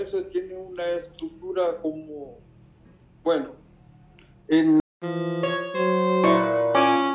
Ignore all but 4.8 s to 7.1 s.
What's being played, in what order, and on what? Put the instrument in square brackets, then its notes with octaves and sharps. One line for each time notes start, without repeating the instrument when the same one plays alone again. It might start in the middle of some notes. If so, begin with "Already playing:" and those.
[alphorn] E3 [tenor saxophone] F3
[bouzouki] C#5
[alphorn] F#3 [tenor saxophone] C5
[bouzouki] A#2 B4 [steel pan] E4 C#6
[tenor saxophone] C#4 [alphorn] F4 [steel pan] G#5 D6